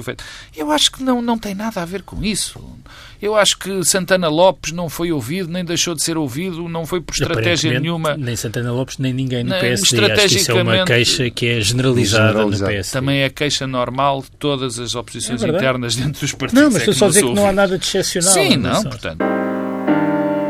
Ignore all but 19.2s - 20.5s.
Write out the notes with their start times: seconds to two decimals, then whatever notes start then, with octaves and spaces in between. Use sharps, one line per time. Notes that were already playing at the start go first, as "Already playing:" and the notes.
Already playing: A2 G3 C4 D#4
19.87 G2 D#3 G3 D4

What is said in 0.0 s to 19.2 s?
feita. Eu acho que não, não tem nada a ver com isso. Eu acho que Santana Lopes não foi ouvido, nem deixou de ser ouvido, não foi por estratégia nenhuma. Nem Santana Lopes, nem ninguém no PSD. Acho que isso é uma queixa que é generalizada, generalizada. no PSD. Também é queixa normal de todas as oposições é internas dentro dos partidos. Não, mas estou é só a dizer que não há nada de excepcional. Sim, não, portanto,